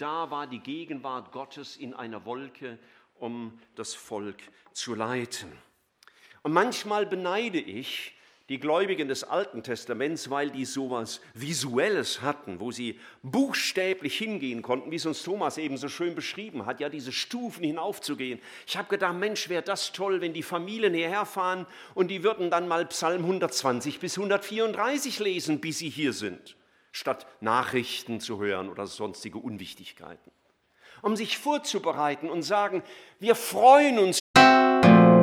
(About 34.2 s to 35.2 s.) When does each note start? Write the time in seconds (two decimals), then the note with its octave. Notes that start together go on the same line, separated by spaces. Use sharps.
34.36 C4 F#4 E5
34.83 A#2 F3 A3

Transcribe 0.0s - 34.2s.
da war die Gegenwart Gottes in einer Wolke, um das Volk zu leiten. Und manchmal beneide ich die Gläubigen des Alten Testaments, weil die sowas Visuelles hatten, wo sie buchstäblich hingehen konnten, wie es uns Thomas eben so schön beschrieben hat, ja, diese Stufen hinaufzugehen. Ich habe gedacht, Mensch, wäre das toll, wenn die Familien hierher fahren und die würden dann mal Psalm 120 bis 134 lesen, bis sie hier sind, statt Nachrichten zu hören oder sonstige Unwichtigkeiten um sich vorzubereiten und sagen, wir freuen uns